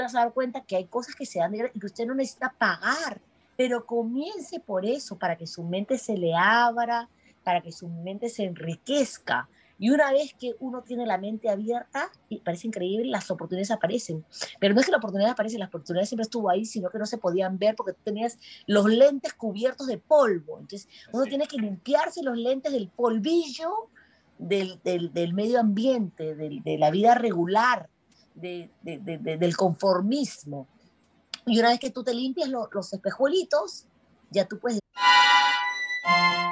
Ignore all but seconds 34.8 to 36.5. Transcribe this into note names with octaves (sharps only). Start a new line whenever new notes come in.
G#5 B5 D6 F6 F#6 A#6
B6
F3 F5 A5 C6